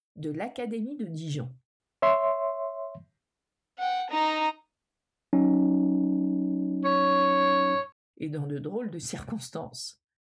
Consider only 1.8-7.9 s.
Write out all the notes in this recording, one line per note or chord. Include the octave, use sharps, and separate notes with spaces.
C#5 E5 C6
F#5 G5
D#4 A#5
F#3 C#4 D#4
C#5